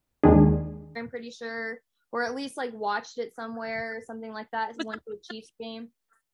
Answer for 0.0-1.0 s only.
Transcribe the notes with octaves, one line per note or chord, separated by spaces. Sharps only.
D#2 D#3 G#3 D4 G#4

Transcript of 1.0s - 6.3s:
I'm pretty sure, or at least like watched it somewhere or something like that. went to a Chiefs game.